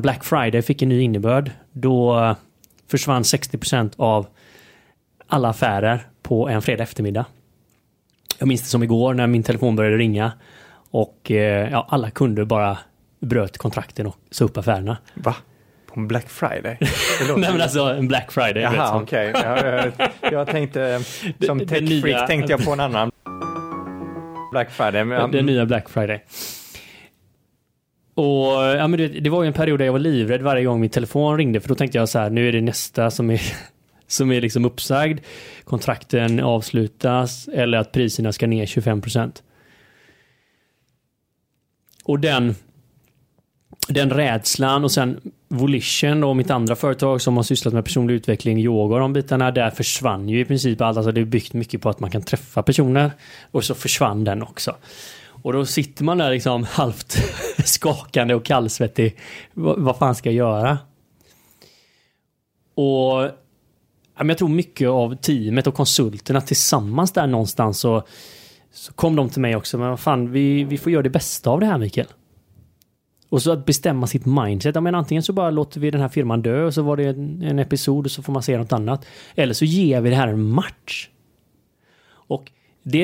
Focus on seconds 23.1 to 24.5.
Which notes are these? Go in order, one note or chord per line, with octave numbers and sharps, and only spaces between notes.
F#2 D6
E3 D6
E3 D6
F#2 C#6
F#2
E3
E3
B5